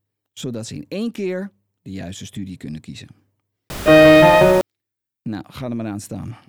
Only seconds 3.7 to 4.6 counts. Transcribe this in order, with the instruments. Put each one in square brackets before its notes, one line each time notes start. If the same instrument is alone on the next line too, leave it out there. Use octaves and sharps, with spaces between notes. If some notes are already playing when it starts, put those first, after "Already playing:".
[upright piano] D#3 [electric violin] D#5
[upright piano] D#3
F3
F#3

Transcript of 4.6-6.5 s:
Nou, ga er maar aan staan.